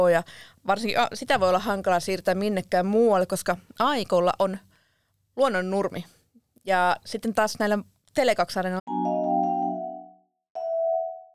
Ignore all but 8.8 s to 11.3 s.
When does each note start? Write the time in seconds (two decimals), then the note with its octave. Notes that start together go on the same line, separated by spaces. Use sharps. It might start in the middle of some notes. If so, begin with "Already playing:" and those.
8.87 F#3 B3 D4 F#4 G#5 A#5
9.05 D#5 F5
9.24 F5 G5
9.43 F5 G5
9.62 E5 F#5
10.55 E5 F#5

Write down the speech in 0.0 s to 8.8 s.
ja varsinkin sitä voi olla hankala siirtää minnekään muualle, koska AIKlla on luonnon nurmi ja sitten taas näillä Tele2